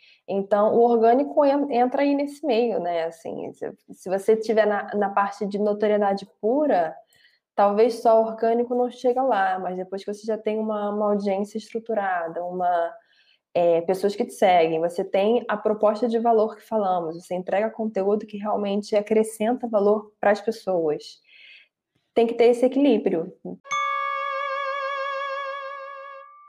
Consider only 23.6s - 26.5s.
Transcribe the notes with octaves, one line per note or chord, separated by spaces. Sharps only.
C#5 D6 C#7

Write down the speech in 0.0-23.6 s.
Então, o orgânico entra aí nesse meio, né? Assim, se você estiver na, na parte de notoriedade pura, talvez só o orgânico não chega lá, mas depois que você já tem uma, uma audiência estruturada, uma, é, pessoas que te seguem, você tem a proposta de valor que falamos, você entrega conteúdo que realmente acrescenta valor para as pessoas. Tem que ter esse equilíbrio,